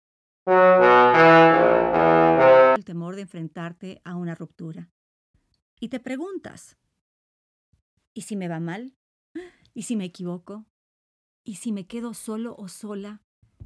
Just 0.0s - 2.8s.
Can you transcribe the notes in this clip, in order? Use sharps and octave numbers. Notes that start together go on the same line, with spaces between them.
F#3
B2
E3
A#1
E2
C3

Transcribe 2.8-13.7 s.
el temor de enfrentarte a una ruptura. Y te preguntas, ¿y si me va mal? ¿Y si me equivoco? ¿Y si me quedo solo o sola?